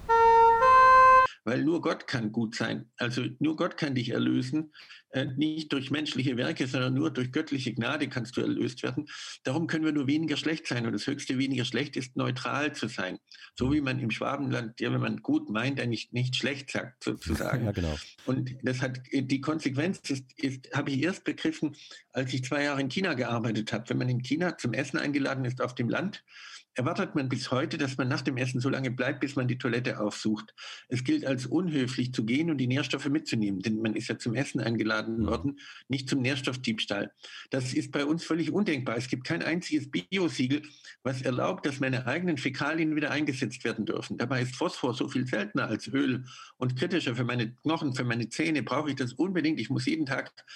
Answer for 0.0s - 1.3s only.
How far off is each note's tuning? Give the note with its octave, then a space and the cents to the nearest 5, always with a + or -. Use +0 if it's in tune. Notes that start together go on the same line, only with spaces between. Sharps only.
A#4 -30
C5 -15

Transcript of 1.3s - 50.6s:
weil nur Gott kann gut sein. Also nur Gott kann dich erlösen, nicht durch menschliche Werke, sondern nur durch göttliche Gnade kannst du erlöst werden. Darum können wir nur weniger schlecht sein und das höchste weniger schlecht ist neutral zu sein. So wie man im Schwabenland, ja, wenn man gut meint, eigentlich nicht schlecht sagt, sozusagen. Ja, genau. Und das hat die Konsequenz ist, ist habe ich erst begriffen, als ich zwei Jahre in China gearbeitet habe. Wenn man in China zum Essen eingeladen ist auf dem Land, erwartet man bis heute, dass man nach dem Essen so lange bleibt, bis man die Toilette aufsucht. Es gilt als unhöflich zu gehen und die Nährstoffe mitzunehmen, denn man ist ja zum Essen eingeladen worden, nicht zum Nährstoffdiebstahl. Das ist bei uns völlig undenkbar. Es gibt kein einziges Biosiegel, was erlaubt, dass meine eigenen Fäkalien wieder eingesetzt werden dürfen. Dabei ist Phosphor so viel seltener als Öl und kritischer für meine Knochen, für meine Zähne brauche ich das unbedingt. Ich muss jeden Tag